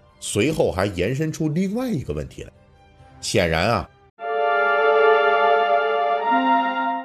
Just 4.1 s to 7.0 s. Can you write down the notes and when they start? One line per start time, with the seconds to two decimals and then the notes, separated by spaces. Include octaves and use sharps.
4.23 G#4 A4 D5 F5
6.24 C4 F5 A#5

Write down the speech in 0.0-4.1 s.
随后还延伸出另外一个问题来。显然啊，